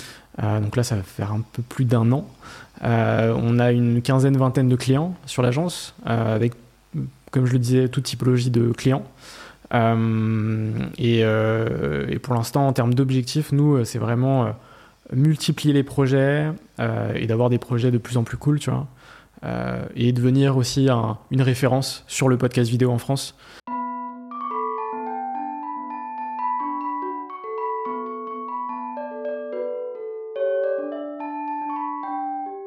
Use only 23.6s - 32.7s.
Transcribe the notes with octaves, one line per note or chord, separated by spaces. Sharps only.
B3 B5
B3
D6
C#6
A4 B5
A5
B3
G5
D4 A5
B5
B3
A5
B3 A5
B5
D4 C#6
B5
F#4
C#6
A4
B5
B3 C#6
C#6
B3 C#6
B5
B3 A5
D5
A4
D5
F#4 B4
A4
G4 C#5
D5
D4
E5
D4 A5
A5
D4
C#6
B5
D4 G5
G4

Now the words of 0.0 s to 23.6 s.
Euh, donc là, ça va faire un peu plus d'un an. On a une quinzaine, vingtaine de clients sur l'agence, avec, comme je le disais, toute typologie de clients. Euh, et, euh, et pour l'instant, en termes d'objectifs, nous, euh, c'est vraiment multiplier les projets et d'avoir des projets de plus en plus cool, tu vois. Et devenir aussi un- une référence sur le podcast vidéo en France.